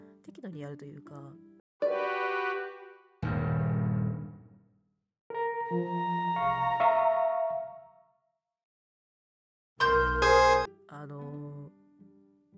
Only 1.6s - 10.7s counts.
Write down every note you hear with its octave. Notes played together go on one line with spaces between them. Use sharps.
F#4 G4 B4 D5
D#1 G2
A#4 A#5
F3 A#5
C2 F5 C#6
E5 F5 C#6
B1 A#4 C6 E6 G6
G#4 C5 D#6 G#6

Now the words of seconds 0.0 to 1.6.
適度にやるというか